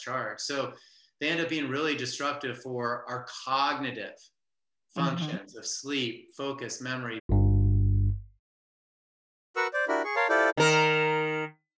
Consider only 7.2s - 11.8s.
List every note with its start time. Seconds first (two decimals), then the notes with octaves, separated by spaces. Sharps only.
7.29 G1 G2
9.56 F#4 A#4 B4 F#5 C#6 E6
9.73 C5 D5
9.88 D4 E4 F#4 G4 A#4 B5
10.04 G#4 C#6
10.16 A#4 C#5 F5 A5 C6
10.29 E4 F4 G4 A4 C5 D5
10.57 D#3 A#4